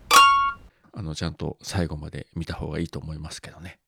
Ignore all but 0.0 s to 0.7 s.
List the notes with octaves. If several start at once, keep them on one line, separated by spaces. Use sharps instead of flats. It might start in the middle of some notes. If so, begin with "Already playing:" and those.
C#6 D6 F6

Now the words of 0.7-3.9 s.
あの、ちゃんと最後まで見た方がいいと思いますけどね。